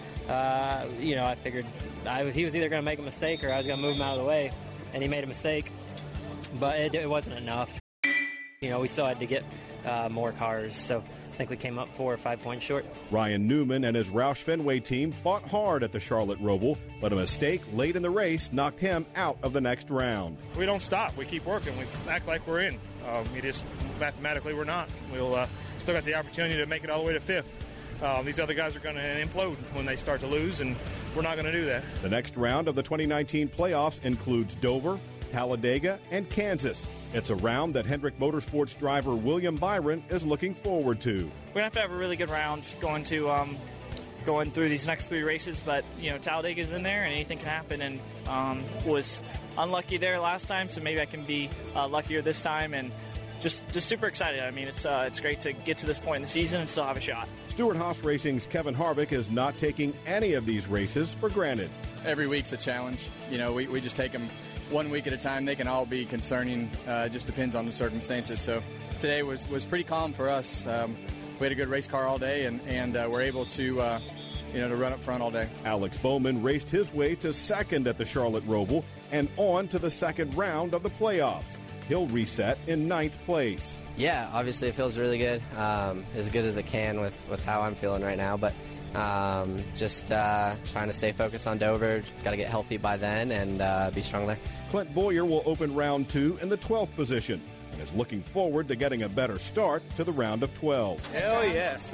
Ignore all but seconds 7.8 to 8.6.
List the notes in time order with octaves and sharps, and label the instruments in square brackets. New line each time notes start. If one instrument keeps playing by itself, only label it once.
[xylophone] B6 D7